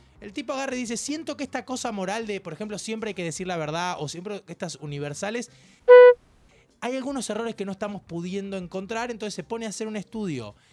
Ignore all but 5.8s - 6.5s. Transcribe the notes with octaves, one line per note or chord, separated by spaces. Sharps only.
B4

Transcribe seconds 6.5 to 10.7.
hay algunos errores que no estamos pudiendo encontrar. Entonces se pone a hacer un estudio